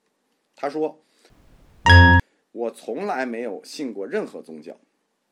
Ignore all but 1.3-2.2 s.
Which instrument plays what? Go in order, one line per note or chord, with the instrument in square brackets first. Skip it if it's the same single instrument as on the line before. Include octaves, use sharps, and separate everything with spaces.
[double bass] F2 [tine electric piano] A#5 G#6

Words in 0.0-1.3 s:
他说